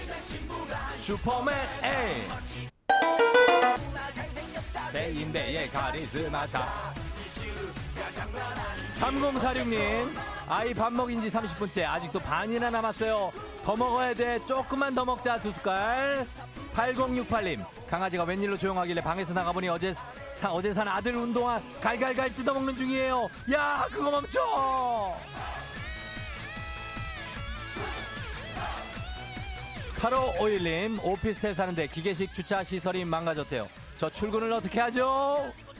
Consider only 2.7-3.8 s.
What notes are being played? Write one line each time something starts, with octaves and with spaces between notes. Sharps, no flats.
G5
E4
A#4
B4
F4
B3